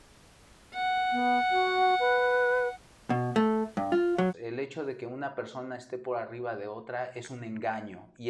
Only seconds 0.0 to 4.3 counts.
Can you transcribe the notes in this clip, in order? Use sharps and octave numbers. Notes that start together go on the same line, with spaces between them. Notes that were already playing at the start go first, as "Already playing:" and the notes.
F#5
B3
F#4
B4
B2
A3
G2
F4
F#3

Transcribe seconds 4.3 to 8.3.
El hecho de que una persona esté por arriba de otra es un engaño y